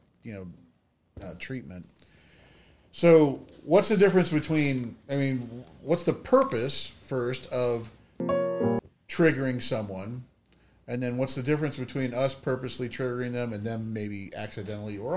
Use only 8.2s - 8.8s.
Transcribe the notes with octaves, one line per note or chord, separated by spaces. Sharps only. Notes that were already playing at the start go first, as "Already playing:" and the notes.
Already playing: C3 F3 A#3
C#5
A#2 G3 A#3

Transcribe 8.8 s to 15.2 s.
triggering someone, and then what's the difference between us purposely triggering them and them maybe accidentally or